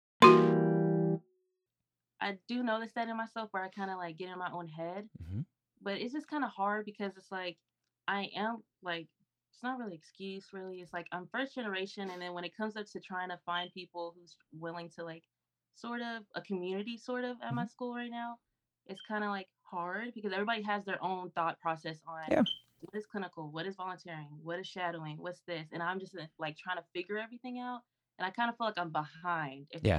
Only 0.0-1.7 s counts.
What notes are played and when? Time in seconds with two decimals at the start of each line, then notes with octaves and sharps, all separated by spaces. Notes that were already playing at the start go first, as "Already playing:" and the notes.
0.22 E3 G3 A#3 F#4 C6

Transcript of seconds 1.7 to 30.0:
I do notice that in myself where I kind of like get in my own head, hmm but it's just kind of hard because it's like I am like it's not really excuse really. It's like I'm first generation, and then when it comes up to trying to find people who's willing to like sort of a community sort of at my Mhm. school right now, it's kind of like hard because everybody has their own thought process on Yeah. what is clinical, what is volunteering, what is shadowing, what's this, and I'm just uh, like trying to figure everything out, and I kind of feel like I'm behind if Yeah.